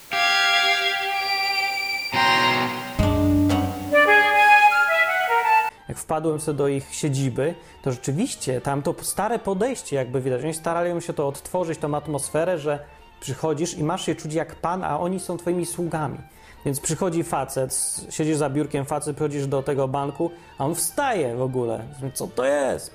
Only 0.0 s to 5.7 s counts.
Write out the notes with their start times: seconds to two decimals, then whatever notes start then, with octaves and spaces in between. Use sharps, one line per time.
0.13 G4 F5 G#6
1.17 D7
2.14 B2 F#3 G5 A#5 C6
2.99 F#2 G#3 D4
3.49 G2 C#4 F#5
3.92 D5
4.06 G#4
4.34 G#5
4.71 F6
4.88 E5
5.07 F#5
5.29 A#4
5.44 A5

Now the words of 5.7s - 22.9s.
jak wpadłem sobie do ich siedziby, to rzeczywiście tam to stare podejście jakby widać. Oni starali się to odtworzyć, tą atmosferę, że przychodzisz i masz się czuć jak pan, a oni są twoimi sługami. Więc przychodzi facet, siedzisz za biurkiem, facet, przychodzisz do tego banku, a on wstaje w ogóle. Co to jest?